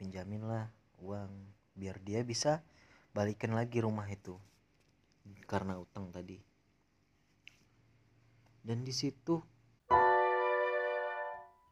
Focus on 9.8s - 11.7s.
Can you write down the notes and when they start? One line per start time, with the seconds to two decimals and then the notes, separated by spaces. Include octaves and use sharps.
9.91 F#4 B4 D5 F5 A5 B5